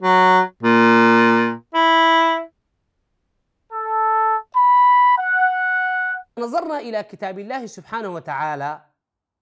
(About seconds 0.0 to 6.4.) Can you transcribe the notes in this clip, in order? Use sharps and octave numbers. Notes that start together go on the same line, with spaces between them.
F#3
A#2
E4
A4
B5
F#5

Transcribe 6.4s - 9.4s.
نظرنا إلى كتاب الله سبحانه وتعالى